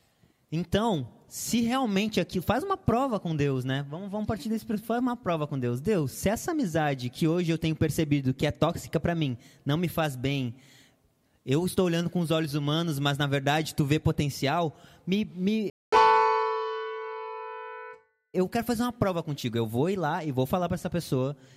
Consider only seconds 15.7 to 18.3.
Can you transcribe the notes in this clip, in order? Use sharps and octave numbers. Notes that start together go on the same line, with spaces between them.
A4 B4 A5 C#6